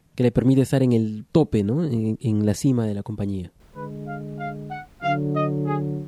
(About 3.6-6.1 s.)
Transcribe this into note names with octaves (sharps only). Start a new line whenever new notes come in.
D3 G#3 B4
F5
F5
F#5
D3 F#3 F5
D#5
G#4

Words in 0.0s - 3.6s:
que le permite estar en el tope, ¿no? En, la cima de la compañía.